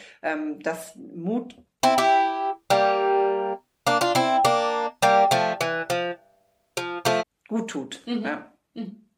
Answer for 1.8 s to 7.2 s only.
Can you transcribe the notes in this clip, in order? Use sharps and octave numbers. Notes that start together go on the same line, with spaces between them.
C4 E4
E4 G4
G3 A#3
A#3 D4
D4 F4
C4 E4
A#3 D4
G3 A#3
F3 A3
E3
F3
F3
F3 A3